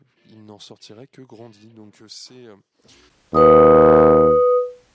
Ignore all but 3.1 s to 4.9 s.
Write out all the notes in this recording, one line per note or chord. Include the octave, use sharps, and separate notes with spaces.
D#2 B4 D#6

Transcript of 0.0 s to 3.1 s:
il n'en sortirait que grandi. Donc c'est